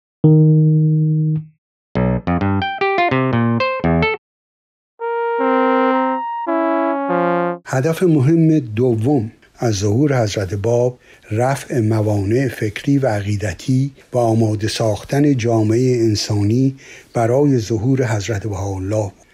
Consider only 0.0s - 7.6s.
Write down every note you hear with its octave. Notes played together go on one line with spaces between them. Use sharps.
D#3
B1
F2
G2
G5
G4
F4
C3
A#2
C5
E2
A4
A#4
C4
A#5
C#4 E4
F3